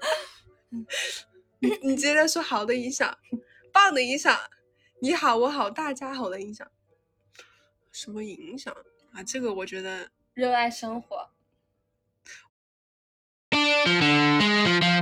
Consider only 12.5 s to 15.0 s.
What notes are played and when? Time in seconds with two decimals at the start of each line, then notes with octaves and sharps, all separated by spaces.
13.53 D4
13.86 F3
14.02 D3
14.40 G#3
14.66 F3
14.82 F3